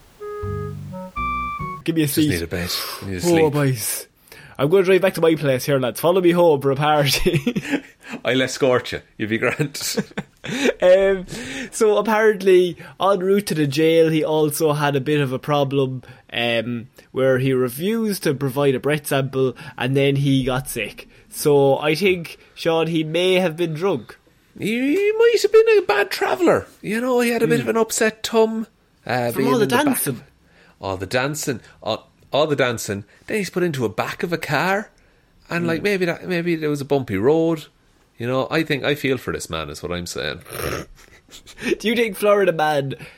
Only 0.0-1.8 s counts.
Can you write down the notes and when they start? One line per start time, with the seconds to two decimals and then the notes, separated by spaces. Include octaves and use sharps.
0.21 G#4
0.42 D2 G2
0.90 F#3
1.17 B1 F3 D6
1.59 D#3 F#3 C#6